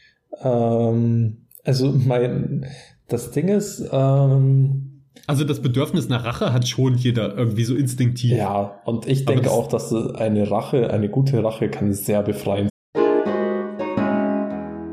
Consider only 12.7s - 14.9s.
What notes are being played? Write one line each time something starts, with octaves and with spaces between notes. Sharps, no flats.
D4 E4 F4 G#4 A#4 D#5
G#3 F#4 G4 B4 C5 D#5
D#4 F#4 C#5
G#3 C4 C#4 E4 F#4
E2